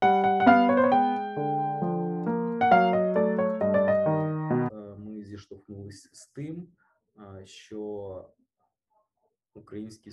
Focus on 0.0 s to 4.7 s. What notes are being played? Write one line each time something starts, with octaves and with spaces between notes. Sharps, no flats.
G3 F#5
F#5
F#5
B3 F5
C#5
C5
C#5
G#3 G5
D3
F3
A#3
F#5
F#3 F5
D#5
A3 D5
C#5
G2 D#5
D5
D#5
D#3
B2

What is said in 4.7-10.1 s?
е, ми зіштовхнулися з тим, що український